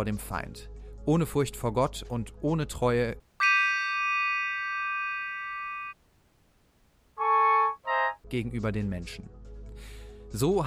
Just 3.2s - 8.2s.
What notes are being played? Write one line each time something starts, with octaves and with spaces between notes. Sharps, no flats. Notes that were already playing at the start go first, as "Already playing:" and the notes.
D6 G6 B6 C#7 D#7 F7
A4 G#5 C#6
C5 D#5 E5 G#5 A#5